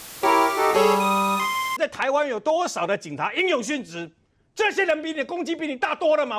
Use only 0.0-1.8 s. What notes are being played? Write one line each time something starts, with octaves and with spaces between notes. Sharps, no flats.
E4 G4 A#4 C#5
D#4 F#4 A4
G3 G#4 A4 C#5
D#6
C6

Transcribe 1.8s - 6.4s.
在台湾有多少的警察英勇殉职？这些人比你攻击比你大多了嘛！